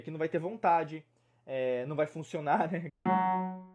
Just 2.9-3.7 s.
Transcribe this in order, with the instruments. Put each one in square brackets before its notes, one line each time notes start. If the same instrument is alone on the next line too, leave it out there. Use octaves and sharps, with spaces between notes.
[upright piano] F#3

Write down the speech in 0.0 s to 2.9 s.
Que não vai ter vontade, é, não vai funcionar, né?